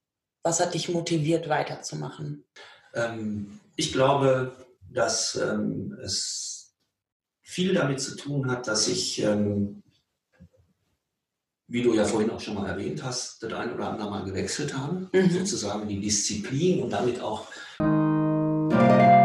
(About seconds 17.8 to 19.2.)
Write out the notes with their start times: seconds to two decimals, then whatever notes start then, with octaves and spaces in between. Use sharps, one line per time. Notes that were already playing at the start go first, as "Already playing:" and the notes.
Already playing: D#3 G#3 D#4
18.70 C3 G3 A#3 F4
18.80 F5
18.90 D#5
19.00 F5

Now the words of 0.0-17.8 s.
Was hat dich motiviert, weiterzumachen? Ähm, ich glaube, dass ähm, es viel damit zu tun hat, dass ich, ähm, wie du ja vorhin auch schon mal erwähnt hast, das ein oder andere Mal gewechselt habe, mhm. sozusagen die Disziplin und damit auch